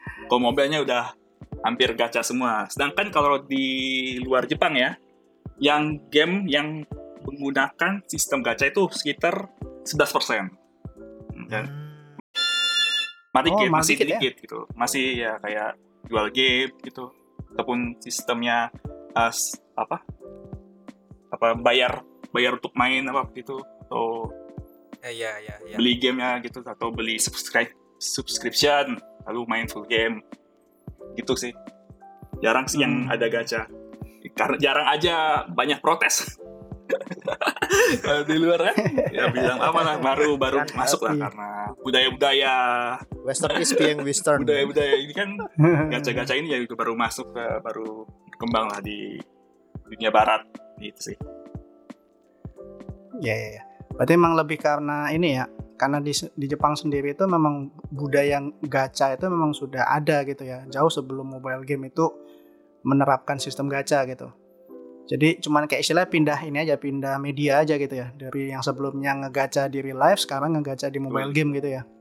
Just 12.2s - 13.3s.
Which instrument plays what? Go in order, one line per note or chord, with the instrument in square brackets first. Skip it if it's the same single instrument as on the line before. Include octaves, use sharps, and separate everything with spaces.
[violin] F6 A6